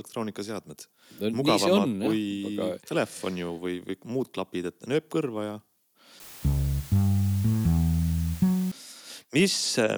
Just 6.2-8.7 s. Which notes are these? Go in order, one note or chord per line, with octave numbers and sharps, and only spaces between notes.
C#2
G2
A2
E2
F#3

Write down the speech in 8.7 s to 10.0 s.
mis,